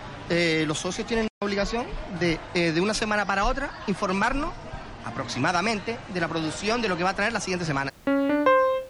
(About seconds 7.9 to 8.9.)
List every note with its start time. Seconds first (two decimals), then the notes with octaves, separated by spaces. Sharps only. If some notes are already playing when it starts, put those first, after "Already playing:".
8.07 C#4
8.29 D4
8.46 C5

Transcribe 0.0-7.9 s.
eh, los socios tienen la obligación de, eh, de una semana para otra, informarnos aproximadamente de la producción de lo que va a traer la siguiente semana.